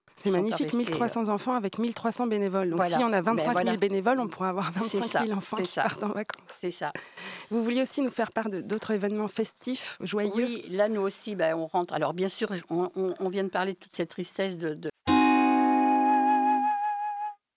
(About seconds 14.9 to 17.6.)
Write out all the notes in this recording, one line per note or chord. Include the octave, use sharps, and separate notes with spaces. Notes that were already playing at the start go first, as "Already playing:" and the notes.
C4 D#4 F#4 G#5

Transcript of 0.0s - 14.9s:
c'est magnifique, 1300 enfants avec 1300 bénévoles. Donc si on a 25 000 ben bénévoles, on pourra avoir 25 000 enfants qui partent en vacances. C'est ça. Vous vouliez aussi nous faire part d'autres événements festifs, joyeux? Oui, là nous aussi, ben, on rentre. Alors bien sûr, on, vient de parler de toute cette tristesse